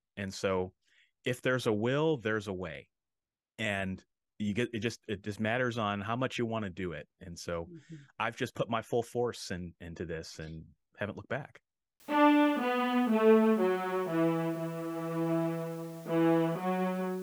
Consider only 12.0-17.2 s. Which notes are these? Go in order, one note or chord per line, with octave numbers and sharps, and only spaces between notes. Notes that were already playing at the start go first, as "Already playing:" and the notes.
D4
B3
A3
F#3
E3
E3
E3
F#3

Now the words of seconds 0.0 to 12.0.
And so if there's a will, there's a way. And you get it just it just matters on how much you want to do it. And so mm-hmm. I've just put my full force in, into this and haven't looked back.